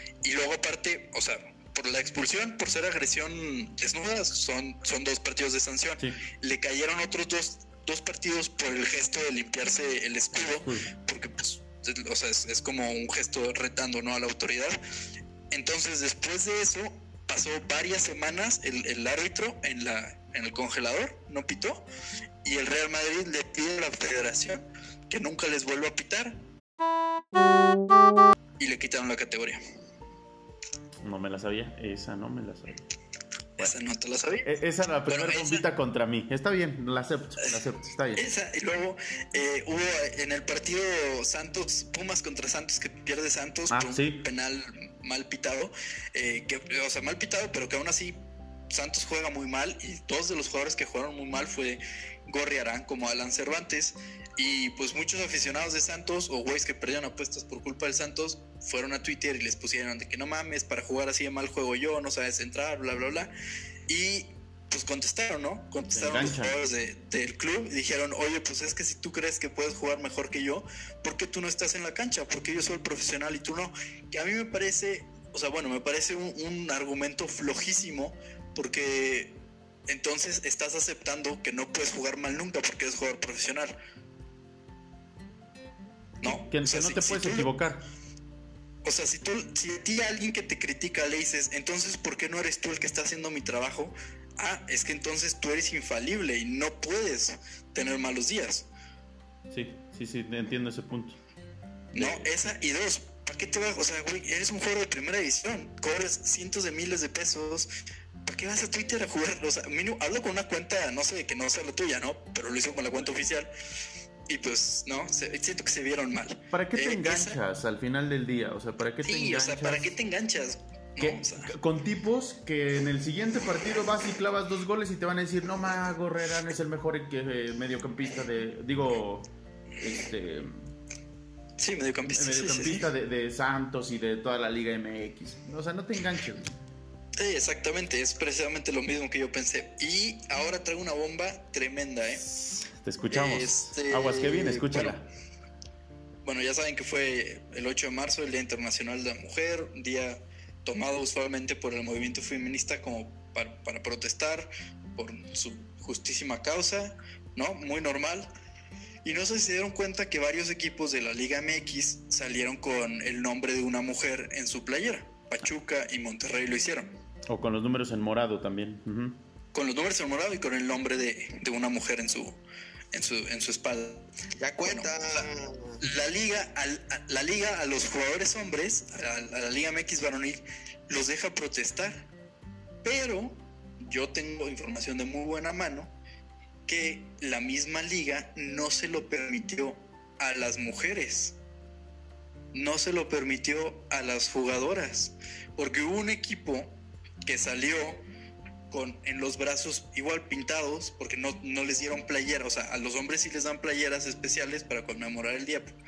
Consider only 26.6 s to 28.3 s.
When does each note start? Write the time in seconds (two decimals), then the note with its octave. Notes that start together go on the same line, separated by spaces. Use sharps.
26.80 E4
27.34 G3 F#4
27.90 G#3 G4
28.17 G4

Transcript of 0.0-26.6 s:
Y luego aparte, o sea, por la expulsión, por ser agresión desnuda, son, son dos partidos de sanción. Le cayeron otros dos, dos partidos por el gesto de limpiarse el escudo, porque pues, o sea, es, es como un gesto retando, ¿no? A la autoridad. Entonces, después de eso, pasó varias semanas el, el, árbitro en, la, en el congelador, no pitó, y el Real Madrid le pide a la federación que nunca les vuelva a pitar